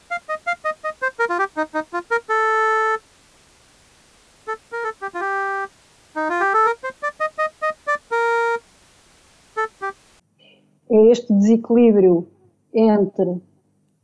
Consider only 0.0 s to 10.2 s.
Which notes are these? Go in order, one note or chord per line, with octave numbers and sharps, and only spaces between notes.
F5
D#5
F5
D#5
D#5
C5
A#4
F4
G4
D#4
D#4
F4
A#4
A4
A4
A#4
A4
G4
F4
G4
D#4
F4
G4
A4
A#4
C5
D5
D#5
D#5
D#5
D5
A#4
A4
G4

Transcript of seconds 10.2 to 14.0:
é este desequilíbrio entre